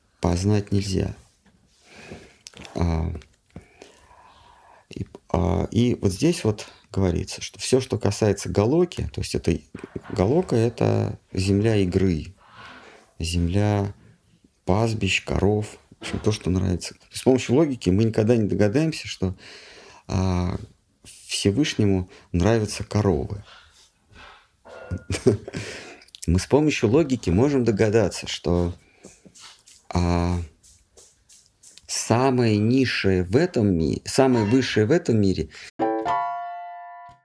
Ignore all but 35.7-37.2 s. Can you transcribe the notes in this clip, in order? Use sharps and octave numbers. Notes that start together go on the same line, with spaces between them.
E4 A4 C#5 G5
F5 A5 B5 C#6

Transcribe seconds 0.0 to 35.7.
познать нельзя. А, и, а, и вот здесь вот говорится, что все, что касается Галоки, то есть это Галока– это земля игры, земля пастбищ, коров, в общем, то, что нравится. С помощью логики мы никогда не догадаемся, что а, Всевышнему нравятся коровы. Мы с помощью логики можем догадаться, что а, самое низшее в этом мире, самое высшее в этом мире